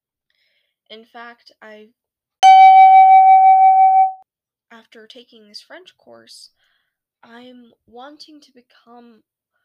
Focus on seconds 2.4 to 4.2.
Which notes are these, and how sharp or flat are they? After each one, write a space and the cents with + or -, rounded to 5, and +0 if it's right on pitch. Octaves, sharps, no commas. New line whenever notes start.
G5 -45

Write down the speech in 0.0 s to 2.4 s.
In fact, I've